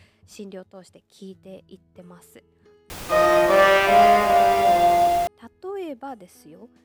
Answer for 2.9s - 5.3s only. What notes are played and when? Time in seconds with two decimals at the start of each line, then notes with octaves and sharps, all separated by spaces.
3.10 F3 D#5
3.49 G3 D5
3.88 G#3 F5
4.27 G3 F5
4.66 F3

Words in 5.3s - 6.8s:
例えばですよ、